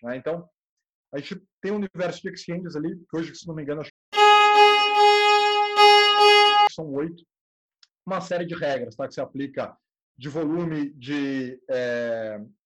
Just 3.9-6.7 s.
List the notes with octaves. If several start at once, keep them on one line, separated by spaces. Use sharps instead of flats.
G#4
G#4
G#4
G#4
G#4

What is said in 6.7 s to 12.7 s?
que são oito, uma série de regras tá, que se aplica de volume, de é,